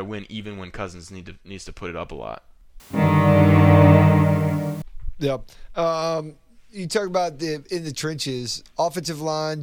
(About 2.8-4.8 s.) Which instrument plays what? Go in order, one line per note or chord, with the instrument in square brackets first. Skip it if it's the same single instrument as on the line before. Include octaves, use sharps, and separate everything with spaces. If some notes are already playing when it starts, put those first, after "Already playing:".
[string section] G2 D3 D#3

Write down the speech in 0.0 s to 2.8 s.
to win, even when Cousins need to, needs to put it up a lot.